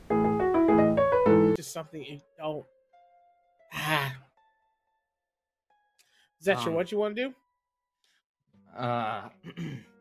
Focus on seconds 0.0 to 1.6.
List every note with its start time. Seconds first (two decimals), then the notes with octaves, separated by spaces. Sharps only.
0.10 A2 E3 G#4
0.24 G#4
0.40 F#4
0.54 E4
0.68 A2 G#4
0.72 E3
0.78 D#5
0.97 C#5
1.12 B4
1.26 G#2 E3 A4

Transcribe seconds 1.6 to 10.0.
just something you don't. Ah. Is that your Um, what you want to do? Uh,